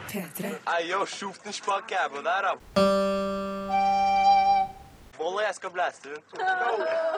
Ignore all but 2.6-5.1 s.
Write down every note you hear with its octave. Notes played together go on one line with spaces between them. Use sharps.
G3
G5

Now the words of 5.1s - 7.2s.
Bolle, jeg skal blæste den.